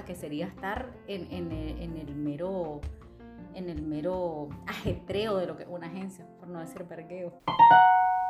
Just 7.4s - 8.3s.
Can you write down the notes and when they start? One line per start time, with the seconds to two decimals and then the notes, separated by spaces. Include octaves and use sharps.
7.47 C6
7.59 A#5
7.70 F#5